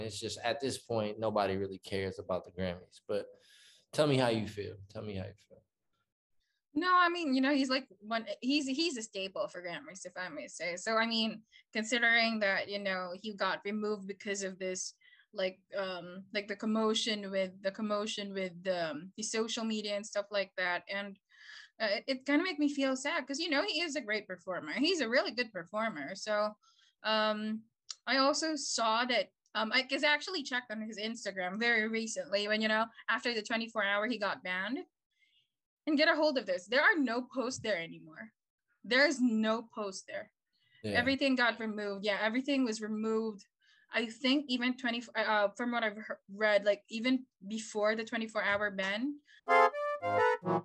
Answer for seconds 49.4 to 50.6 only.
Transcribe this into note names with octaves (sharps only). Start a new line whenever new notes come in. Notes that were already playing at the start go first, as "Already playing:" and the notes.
C4 G#4 A4 F5 C6
D5
G#2 C4 F5
A4 B4 A#5
A#2 E3 F#3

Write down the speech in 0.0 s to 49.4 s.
It's just at this point, nobody really cares about the Grammys. But tell me how you feel. Tell me how you feel. No, I mean, you know, he's like one he's he's a staple for Grammys, if I may say. So I mean, considering that, you know, he got removed because of this like um like the commotion with the commotion with um, the social media and stuff like that and uh, it, it kind of make me feel sad because you know he is a great performer he's a really good performer so um, I also saw that um, I guess actually checked on his Instagram very recently when you know after the 24 hour he got banned. And get a hold of this. There are no posts there anymore. There's no post there. Yeah. Everything got removed. Yeah, everything was removed. I think even 20 uh, from what I've read, like even before the 24 hour ban